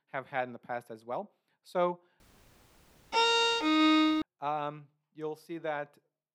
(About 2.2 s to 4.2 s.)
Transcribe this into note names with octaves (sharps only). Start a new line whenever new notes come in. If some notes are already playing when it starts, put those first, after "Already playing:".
A#4
D#4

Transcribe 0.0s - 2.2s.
have had in the past as well. So